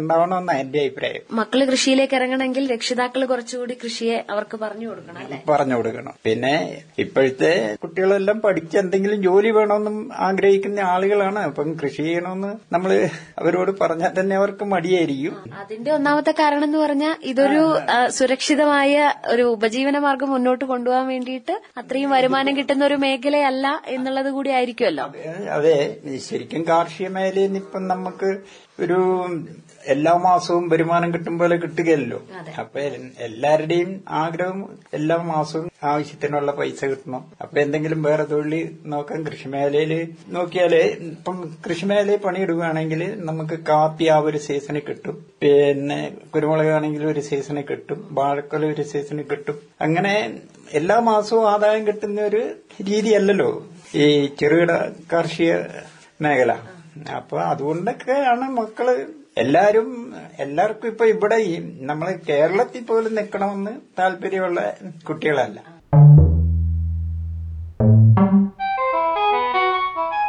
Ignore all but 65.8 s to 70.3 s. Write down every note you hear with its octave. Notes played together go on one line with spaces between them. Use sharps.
D3
E2
A2
G3
G5
C5
E4
G#4
B3
F#4
C#6
E4
G#5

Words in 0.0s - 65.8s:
ഉണ്ടാവണമെന്നാണ് എന്റെ അഭിപ്രായം. മക്കൾ കൃഷിയിലേക്ക് ഇറങ്ങണമെങ്കിൽ രക്ഷിതാക്കൾ കുറച്ചുകൂടി കൃഷിയെ അവർക്ക് പറഞ്ഞു കൊടുക്കണം അല്ലെ? പറഞ്ഞു കൊടുക്കണം. പിന്നെ ഇപ്പോഴത്തെ കുട്ടികളെല്ലാം പഠിച്ച് എന്തെങ്കിലും ജോലി വേണമെന്നും ആഗ്രഹിക്കുന്ന ആളുകളാണ്. അപ്പം കൃഷി ചെയ്യണമെന്ന് നമ്മൾ അവരോട് പറഞ്ഞാൽ തന്നെ അവർക്ക് മടിയായിരിക്കും. അതിന്റെ ഒന്നാമത്തെ കാരണം എന്ന് പറഞ്ഞാൽ ഇതൊരു സുരക്ഷിതമായ ഒരു ഉപജീവന മാർഗം മുന്നോട്ട് കൊണ്ടുപോകാൻ വേണ്ടിയിട്ട് അത്രയും വരുമാനം കിട്ടുന്ന ഒരു മേഖലയല്ല എന്നുള്ളത് കൂടി ആയിരിക്കുമല്ലോ. അതെ ശരിക്കും കാർഷിക മേഖലയിൽ നിന്ന് ഇപ്പം നമുക്ക് ഒരു എല്ലാ മാസവും വരുമാനം കിട്ടും പോലെ കിട്ടുകയല്ലോ. അപ്പൊ എല്ലാവരുടെയും ആഗ്രഹം എല്ലാ മാസവും ആവശ്യത്തിനുള്ള പൈസ കിട്ടണം. അപ്പൊ എന്തെങ്കിലും വേറെ തൊഴിൽ നോക്കാൻ കൃഷിമേലയിൽ നോക്കിയാലേ ഇപ്പം കൃഷിമേഖലയിൽ പണിയെടുക്കുകയാണെങ്കിൽ നമുക്ക് കാപ്പി ആ ഒരു സീസണിൽ കിട്ടും. പിന്നെ കുരുമുളക് ആണെങ്കിൽ ഒരു സീസണിൽ കിട്ടും. വാഴക്കൊല ഒരു സീസണിൽ കിട്ടും. അങ്ങനെ എല്ലാ മാസവും ആദായം കിട്ടുന്ന ഒരു രീതിയല്ലല്ലോ ഈ ചെറുകിട കാർഷിക മേഖല. അപ്പൊ അതുകൊണ്ടൊക്കെയാണ് മക്കൾ എല്ലാരും എല്ലാവർക്കും ഇപ്പൊ ഇവിടെ നമ്മൾ കേരളത്തിൽ പോലും നിൽക്കണമെന്ന് താല്പര്യമുള്ള കുട്ടികളല്ല.